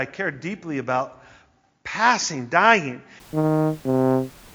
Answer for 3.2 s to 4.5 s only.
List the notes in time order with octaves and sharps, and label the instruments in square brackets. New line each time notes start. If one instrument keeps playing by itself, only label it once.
[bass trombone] D#3
C3